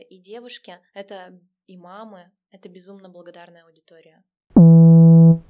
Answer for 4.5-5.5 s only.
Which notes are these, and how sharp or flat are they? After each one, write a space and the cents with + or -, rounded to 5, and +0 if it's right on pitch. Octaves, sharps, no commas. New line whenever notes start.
E3 +0